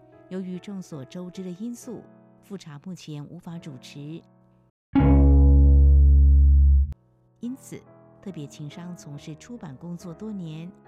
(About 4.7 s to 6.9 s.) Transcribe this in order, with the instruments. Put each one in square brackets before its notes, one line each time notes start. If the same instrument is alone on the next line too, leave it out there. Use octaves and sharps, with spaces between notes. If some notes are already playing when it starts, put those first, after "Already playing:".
[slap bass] C#2 C#4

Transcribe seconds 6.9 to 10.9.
因此特别情商从事出版工作多年，